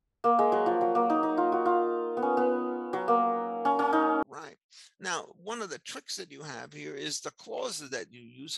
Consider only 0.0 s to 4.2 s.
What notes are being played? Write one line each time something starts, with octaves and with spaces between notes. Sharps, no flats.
A#3
G#3
F#3
F3
F#3
A#3
D#4
D#4
F4
F#4
F4
B3
C#4
B3
F#3
A#3
C#4
C#4
D#4